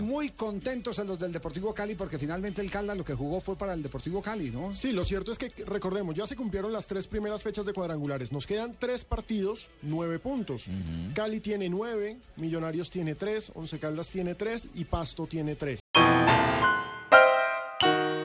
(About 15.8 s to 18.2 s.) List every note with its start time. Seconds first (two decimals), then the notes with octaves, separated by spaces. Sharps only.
15.95 F2 B2 E3 C#6 D#7 G7
16.27 D#1 C2 A5
16.62 C6 F#6
17.12 C5 D#5 E5 G5 D#6 F6
17.81 D#3 F#4 F#7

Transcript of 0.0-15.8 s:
muy contentos a los del Deportivo Cali porque finalmente el Cala lo que jugó fue para el Deportivo Cali, ¿no? Sí, lo cierto es que recordemos, ya se cumplieron las tres primeras fechas de cuadrangulares. Nos quedan tres partidos, nueve puntos. Cali tiene nueve, Millonarios tiene tres, Once Caldas tiene tres y Pasto tiene tres.